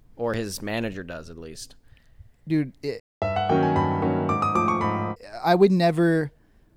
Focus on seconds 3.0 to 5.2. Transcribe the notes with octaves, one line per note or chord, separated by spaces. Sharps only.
G2 E5
F#5
D#3 F#3 A#3 C#4 G5
G#5
G2 B5
D#3 F#3 A#3 C#4
G#2 D6
D#6
F3 A3 D6
C#6
G#2 B5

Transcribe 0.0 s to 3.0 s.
or his manager does at least. dude,